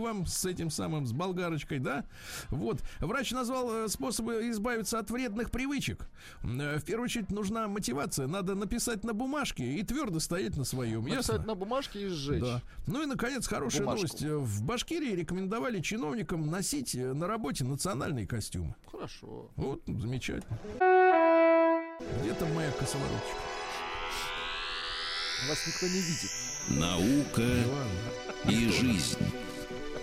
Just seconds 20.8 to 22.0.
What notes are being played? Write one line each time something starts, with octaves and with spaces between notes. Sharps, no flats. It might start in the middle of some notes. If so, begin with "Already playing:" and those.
Already playing: F#4
E4